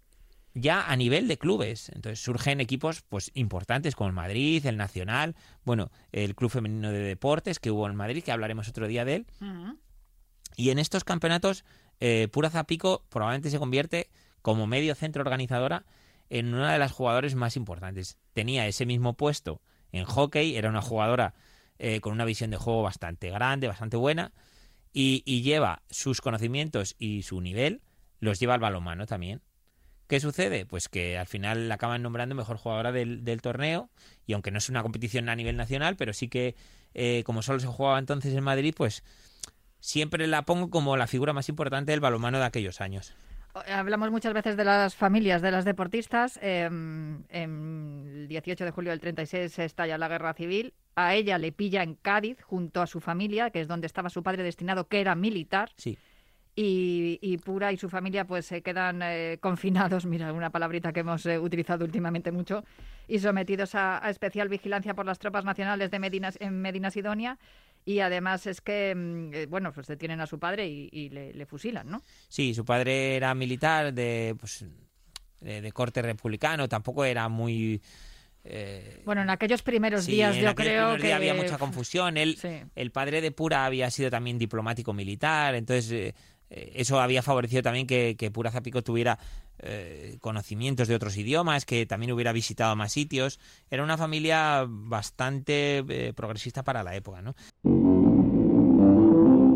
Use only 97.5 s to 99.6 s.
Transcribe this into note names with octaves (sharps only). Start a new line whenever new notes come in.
F#1
F#2
A#1
D#1
A1
A#1
C2
G2
A2
E3
C3
C2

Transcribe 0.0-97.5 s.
ya a nivel de clubes. Entonces surgen equipos pues importantes como el Madrid, el Nacional, bueno, el Club Femenino de Deportes que hubo en Madrid, que hablaremos otro día de él. Y en estos campeonatos, eh, Pura Zapico probablemente se convierte como medio centro organizadora en una de las jugadoras más importantes. Tenía ese mismo puesto en hockey, era una jugadora eh, con una visión de juego bastante grande, bastante buena, y, lleva sus conocimientos y su nivel, los lleva al balonmano también. ¿Qué sucede? Pues que al final la acaban nombrando mejor jugadora del, torneo y aunque no es una competición a nivel nacional, pero sí que eh, como solo se jugaba entonces en Madrid, pues siempre la pongo como la figura más importante del balonmano de aquellos años. Hablamos muchas veces de las familias de las deportistas. En el 18 de julio del 36 se estalla la guerra civil. A ella le pilla en Cádiz junto a su familia, que es donde estaba su padre destinado, que era militar. Sí. Y, y Pura y su familia pues se quedan eh, confinados, mira, una palabrita que hemos eh, utilizado últimamente mucho, y sometidos a, a especial vigilancia por las tropas nacionales de Medina, en Medina Sidonia. Y además es que, mm, eh, bueno, pues detienen a su padre y, y le, le fusilan, ¿no? Sí, su padre era militar de, pues, de, de corte republicano, tampoco era muy... eh, Bueno, en aquellos primeros Sí, días yo creo que había mucha confusión. Él, Sí. El padre de Pura había sido también diplomático militar, entonces eh, eh, eso había favorecido también que, que Pura Zapico tuviera eh, conocimientos de otros idiomas, que también hubiera visitado más sitios. Era una familia bastante progresista para la época, ¿no?